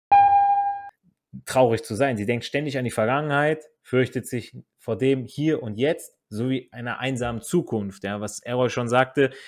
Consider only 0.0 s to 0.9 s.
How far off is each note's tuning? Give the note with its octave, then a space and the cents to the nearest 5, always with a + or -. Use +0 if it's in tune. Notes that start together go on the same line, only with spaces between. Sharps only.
G5 +40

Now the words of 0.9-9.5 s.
traurig zu sein. Sie denkt ständig an die Vergangenheit, fürchtet sich vor dem hier und jetzt sowie einer einsamen Zukunft. Ja, was Errol schon sagte,